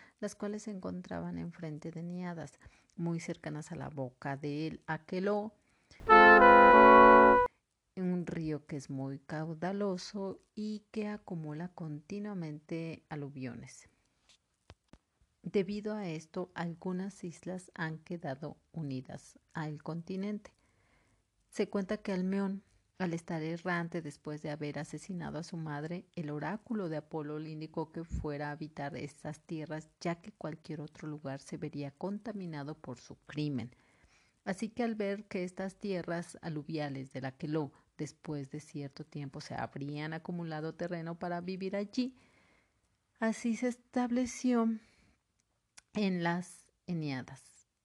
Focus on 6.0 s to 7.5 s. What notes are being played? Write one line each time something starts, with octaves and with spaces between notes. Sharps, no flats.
G#3 C4 F4 A4
B4
A3 C#4 F#4